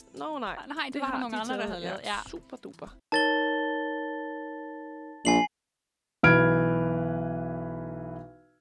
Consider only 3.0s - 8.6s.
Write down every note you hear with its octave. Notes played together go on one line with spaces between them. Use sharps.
D#4 A#4 C#5 A5 A6 G7
A#1 G#5 C7 F#7
B1 E3 B4 F6 G#6 D7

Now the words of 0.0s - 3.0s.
Nå, nej. Nej, det, var der nogle de andre, der havde lavet. Ja. Super duper.